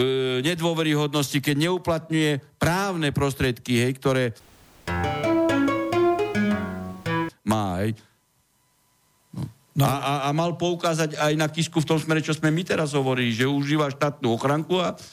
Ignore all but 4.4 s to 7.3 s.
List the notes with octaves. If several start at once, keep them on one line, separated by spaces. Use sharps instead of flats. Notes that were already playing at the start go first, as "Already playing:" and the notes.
F2
D3
E4
C#4
C#5
F4
G#4
G#3
F#2
E3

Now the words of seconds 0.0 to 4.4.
nedôveryhodnosti, keď neuplatňuje právne prostriedky, hej, ktoré